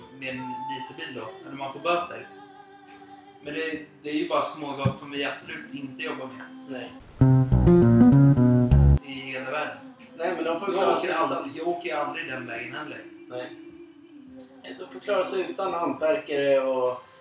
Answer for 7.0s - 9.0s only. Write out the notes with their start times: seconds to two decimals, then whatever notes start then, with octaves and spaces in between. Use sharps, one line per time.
7.21 C3
7.52 B1
7.67 F3
7.82 A#2
8.01 B3
8.12 C#3
8.37 B2
8.71 C#2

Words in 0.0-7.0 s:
med en dieselbil då. Eller man får böter. Men det, det är ju bara smågat som vi absolut inte jobbar med Nej.